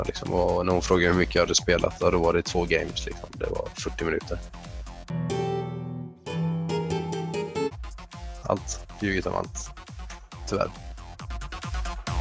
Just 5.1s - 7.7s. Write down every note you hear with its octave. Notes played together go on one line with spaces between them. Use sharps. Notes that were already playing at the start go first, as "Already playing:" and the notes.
Already playing: E2 B2 F#3
G4 A4
G2 E3 A4 B4
G#4 A#4
G4 A4
G4 A4
G#4 A#4
C#3 A4